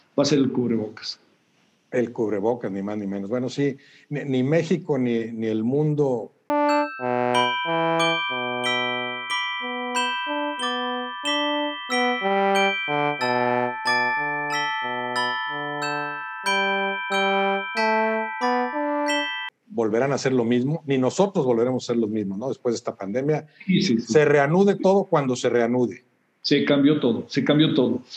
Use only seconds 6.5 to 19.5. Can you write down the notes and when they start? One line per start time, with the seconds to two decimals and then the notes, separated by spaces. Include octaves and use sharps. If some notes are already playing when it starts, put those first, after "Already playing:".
Already playing: D4
6.69 E6 G6 E7
7.01 B2
7.34 B5 G6 D7 G7
7.67 E3
8.00 D6 G6 D7 G7
8.32 B2
8.64 E6 B6 D7 G7
9.30 B5 D6 B6 D7 G7
9.62 B3
9.95 B5 G6 E7 G7
10.27 D4
10.59 B3 D6 A6 G7
11.25 D4 D6 B6 E7 G7
11.90 B3 E6 B6 D7 G7
12.23 G3
12.55 G6 D7 G7
12.88 D3
13.21 B2 A5 E6 A6
13.86 B2 A5 D6 A6 D7
14.18 D3
14.50 A5 E6 B6 G7
14.83 B2
15.16 B5 E6 A6 G7
15.49 D3
15.82 E6 G6 E7
16.46 G3 B5 G6 D7 G7
17.11 G3 E6 G6 D7 G7
17.77 A3 A5 E6 G6 B6 D7
18.41 B3 B5 D6 A6
18.74 D4
19.06 G6 B6 E7 G7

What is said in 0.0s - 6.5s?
va a ser el cubrebocas. El cubrebocas, ni más ni menos. Bueno, sí, ni, México ni, ni, el mundo